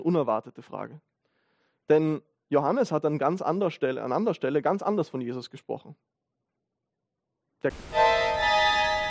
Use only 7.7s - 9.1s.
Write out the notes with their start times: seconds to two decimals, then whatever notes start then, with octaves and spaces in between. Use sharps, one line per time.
7.94 A#4 C5 D#5 E5 A5
8.37 D#5 G#5 A#5 A6 B6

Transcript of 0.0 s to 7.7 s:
unerwartete Frage. Denn Johannes hat an ganz anderer Stelle, an anderer Stelle ganz anders von Jesus gesprochen. Der